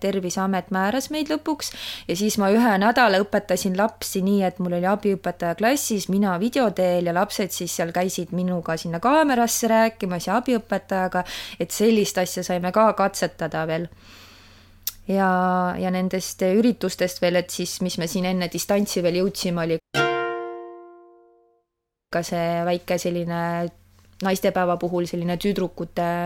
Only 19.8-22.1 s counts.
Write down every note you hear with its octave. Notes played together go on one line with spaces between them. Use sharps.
F4 A#4 F5 G5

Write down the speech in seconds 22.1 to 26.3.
ka see väike selline naistepäeva puhul selline tüdrukute